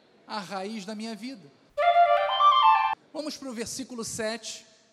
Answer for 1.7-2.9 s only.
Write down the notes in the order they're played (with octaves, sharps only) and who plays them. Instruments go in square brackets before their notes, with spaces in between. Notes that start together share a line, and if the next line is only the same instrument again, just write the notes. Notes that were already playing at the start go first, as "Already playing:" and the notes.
[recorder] D5
F5
F5
D5
G5
C6
D6
C6
A5
G5